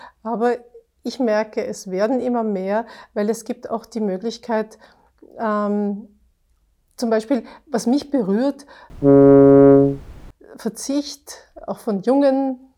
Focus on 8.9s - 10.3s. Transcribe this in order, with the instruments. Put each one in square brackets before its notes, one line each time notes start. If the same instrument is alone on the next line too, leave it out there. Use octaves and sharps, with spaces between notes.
[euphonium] C#3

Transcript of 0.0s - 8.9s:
aber ich merke, es werden immer mehr, weil es gibt auch die Möglichkeit, ähm, zum Beispiel, was mich berührt,